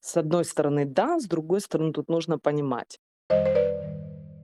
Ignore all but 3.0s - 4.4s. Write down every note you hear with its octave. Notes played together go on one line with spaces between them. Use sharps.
F2 D#3 G3 C5 D#5
C5
B4 D5
G#2 D#3 G3